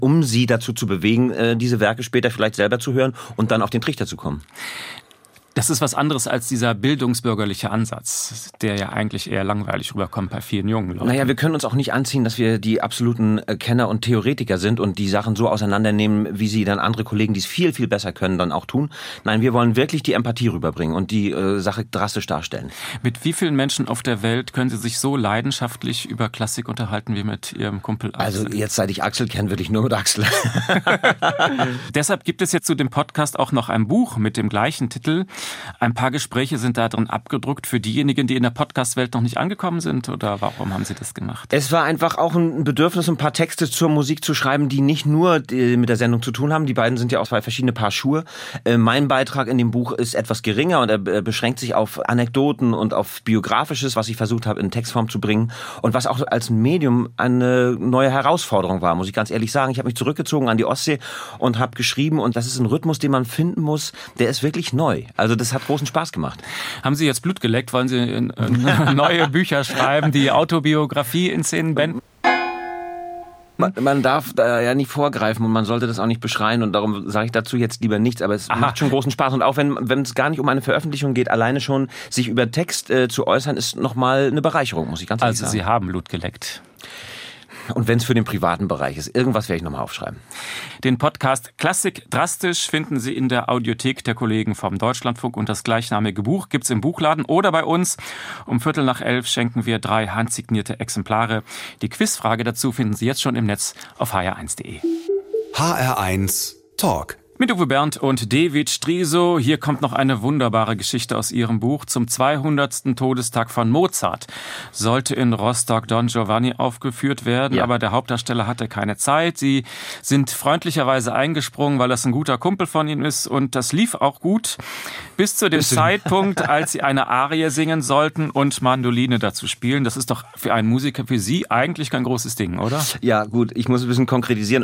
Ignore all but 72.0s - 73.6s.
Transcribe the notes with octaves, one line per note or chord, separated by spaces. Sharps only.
F4 F#5 G#5